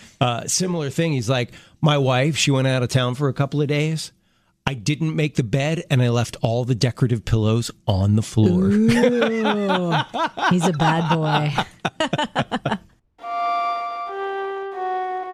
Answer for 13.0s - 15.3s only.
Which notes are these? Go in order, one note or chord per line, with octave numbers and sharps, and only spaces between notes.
F5 D6
G4
F#4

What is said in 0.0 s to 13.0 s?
uh, similar thing. He's like, my wife, she went out of town for a couple of days. I didn't make the bed, and I left all the decorative pillows on the floor. Ooh, He's a bad boy.